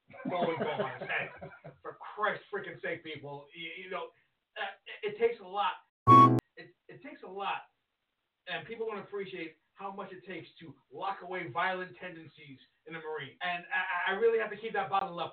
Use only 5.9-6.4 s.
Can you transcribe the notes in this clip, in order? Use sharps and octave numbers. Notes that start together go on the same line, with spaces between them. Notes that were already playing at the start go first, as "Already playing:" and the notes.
B2 G#3 C4 E4 C#6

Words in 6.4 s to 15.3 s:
It, it takes a lot, and people don't appreciate how much it takes to lock away violent tendencies in a Marine. And I, I really have to keep that bottled up.